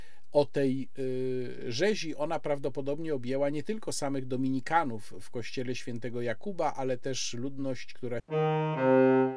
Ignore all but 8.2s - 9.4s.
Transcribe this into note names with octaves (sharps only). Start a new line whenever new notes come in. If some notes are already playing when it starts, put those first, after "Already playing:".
D#3
C3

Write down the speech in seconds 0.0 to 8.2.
o tej y, rzezi. Ona prawdopodobnie objęła nie tylko samych dominikanów w kościele świętego Jakuba, ale też ludność, która